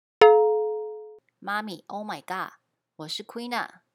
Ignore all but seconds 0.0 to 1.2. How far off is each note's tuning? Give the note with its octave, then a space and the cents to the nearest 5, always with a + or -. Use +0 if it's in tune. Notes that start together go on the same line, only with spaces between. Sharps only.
A4 -45 F5 +5 A#5 +0